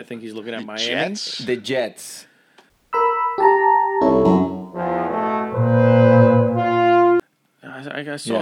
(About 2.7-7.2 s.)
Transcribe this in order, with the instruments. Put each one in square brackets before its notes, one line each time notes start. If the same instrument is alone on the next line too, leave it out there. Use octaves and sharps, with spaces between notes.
[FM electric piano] A#4 B5 E6
G4 A5 A#5
[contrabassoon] C2 [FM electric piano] E4 A4 C#5
[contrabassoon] F#2
[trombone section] E2 F3
A1 B2 A3
[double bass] A#2 [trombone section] B4 C5
[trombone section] F4